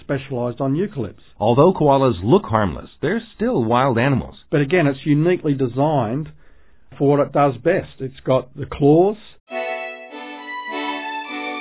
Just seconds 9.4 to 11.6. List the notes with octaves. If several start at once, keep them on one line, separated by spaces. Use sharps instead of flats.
B3 F#4 A4 E5
B3 D4 A4
B5
A3 D4 F#4 A4
A5
B3 D4 F#4 A4 D6